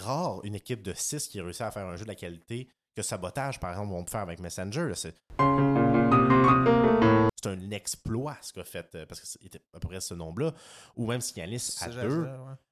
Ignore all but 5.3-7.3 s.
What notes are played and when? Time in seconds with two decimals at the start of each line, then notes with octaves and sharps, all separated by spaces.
5.39 C#3 C6
5.58 C#3
5.76 A#2
5.94 A#2
6.11 C3 D#6
6.30 C3 C6
6.44 C#6
6.48 C3 D#6
6.66 A#3
6.84 A3
7.02 A2